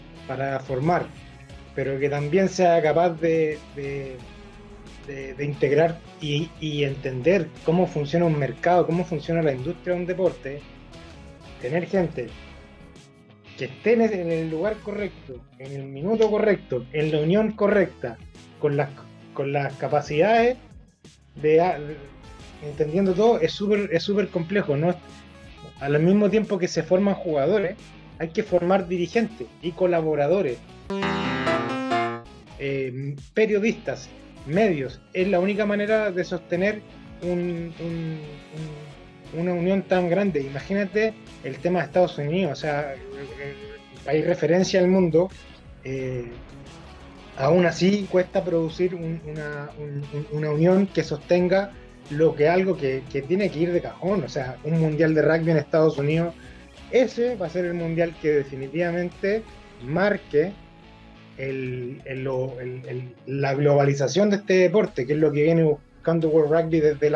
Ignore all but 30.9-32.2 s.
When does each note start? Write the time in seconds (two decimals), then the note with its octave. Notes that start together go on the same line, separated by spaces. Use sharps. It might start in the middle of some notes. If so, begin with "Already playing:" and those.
Already playing: G3
31.02 E2
31.24 C3
31.46 A#2 E4 E5
31.69 C4
31.91 A#2 F4 F5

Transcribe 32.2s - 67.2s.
eh, periodistas, medios. Es la única manera de sostener una unión tan grande. Imagínate el tema de Estados Unidos, o sea, hay referencia al mundo. Eh, aún así cuesta producir una, unión que sostenga lo que algo que, tiene que ir de cajón, o sea, un mundial de rugby en Estados Unidos ese va a ser el mundial que definitivamente marque la globalización de este deporte, que es lo que viene buscando World Rugby desde el